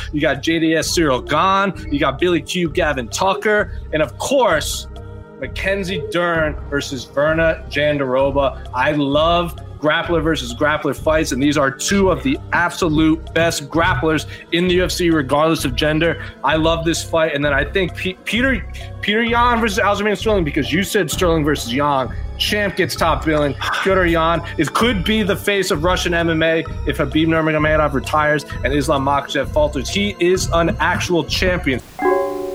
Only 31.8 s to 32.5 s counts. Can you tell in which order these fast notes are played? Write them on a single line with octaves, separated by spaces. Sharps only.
F#5 D4 F#4 G4 C#5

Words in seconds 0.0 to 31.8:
You got JDS Cyril Gane. You got Billy Q, Gavin Tucker, and of course Mackenzie Dern versus Virna Jandiroba. I love grappler versus grappler fights, and these are two of the absolute best grapplers in the UFC, regardless of gender. I love this fight, and then I think P- Peter Peter Yan versus Aljamain Sterling because you said Sterling versus Yan. Champ gets top billing. Pyotr Yan it could be the face of Russian MMA if Khabib Nurmagomedov retires and Islam Makhachev falters. He is an actual champion.